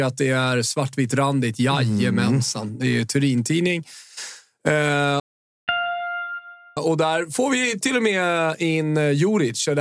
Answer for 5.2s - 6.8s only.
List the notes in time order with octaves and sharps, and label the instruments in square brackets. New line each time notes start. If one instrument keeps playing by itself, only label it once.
[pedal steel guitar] F5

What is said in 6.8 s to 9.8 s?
och där får vi till och med in eh, Juric. Det